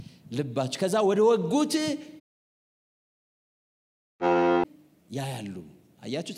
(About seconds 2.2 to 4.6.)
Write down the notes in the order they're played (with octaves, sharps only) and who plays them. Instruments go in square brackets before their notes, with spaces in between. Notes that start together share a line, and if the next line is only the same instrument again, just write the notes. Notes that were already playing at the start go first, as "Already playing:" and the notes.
[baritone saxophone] F2 [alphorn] F3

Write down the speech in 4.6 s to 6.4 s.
ያያሉ። አያችሁ?